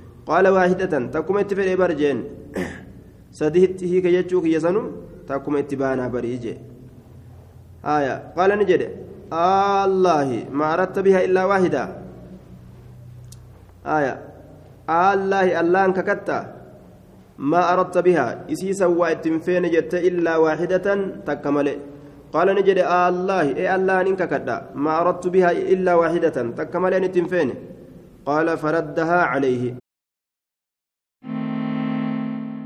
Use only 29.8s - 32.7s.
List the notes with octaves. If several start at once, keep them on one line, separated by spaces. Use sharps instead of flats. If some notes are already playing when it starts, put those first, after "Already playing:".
D#3 A3 C4